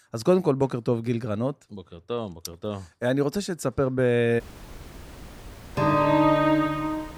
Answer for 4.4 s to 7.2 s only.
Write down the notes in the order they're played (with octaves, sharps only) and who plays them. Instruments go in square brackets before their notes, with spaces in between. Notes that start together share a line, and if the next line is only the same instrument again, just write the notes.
[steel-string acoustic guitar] D3 [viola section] D#4